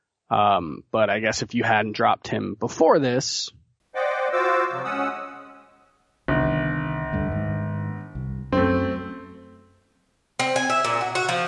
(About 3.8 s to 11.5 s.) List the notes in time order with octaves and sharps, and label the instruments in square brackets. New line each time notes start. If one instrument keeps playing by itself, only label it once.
[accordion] C5 D5 D#5 F#5 G5 D6
F4 F#4 C5 D6 E6
C3 F3 F#3
G#3 C#4 F#5 D#6 E6
[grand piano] G1 [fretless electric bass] C2 D#3
[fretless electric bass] D2 G2 D3
G#2 D#3
C2
[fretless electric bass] F#2 [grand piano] A3 C4
[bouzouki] C4
G#5
E5
A#2
F#4
F#4
F3